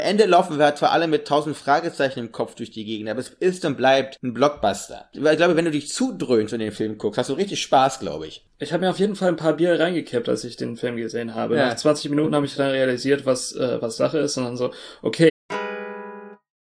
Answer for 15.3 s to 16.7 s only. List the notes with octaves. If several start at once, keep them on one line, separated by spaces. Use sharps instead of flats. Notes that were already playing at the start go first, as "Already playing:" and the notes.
G3 G#3 B4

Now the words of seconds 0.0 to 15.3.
Ende laufen wir zwar alle mit tausend Fragezeichen im Kopf durch die Gegend, aber es ist und bleibt ein Blockbuster. Ich glaube, wenn du dich zudröhnst und den Film guckst, hast du richtig Spaß, glaube ich. Ich habe mir auf jeden Fall ein paar Bier reingekippt, als ich den Film gesehen habe. Ja. Nach 20 Minuten habe ich dann realisiert, was äh, was Sache ist und dann so, okay,